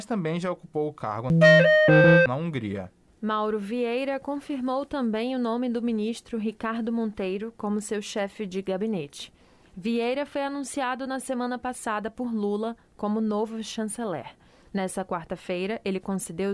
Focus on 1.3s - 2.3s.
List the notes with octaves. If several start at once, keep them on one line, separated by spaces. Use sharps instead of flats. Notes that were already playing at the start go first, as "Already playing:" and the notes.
Already playing: E3
D#5
C5
D#5
D#3 C5
E3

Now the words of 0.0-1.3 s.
também já ocupou o cargo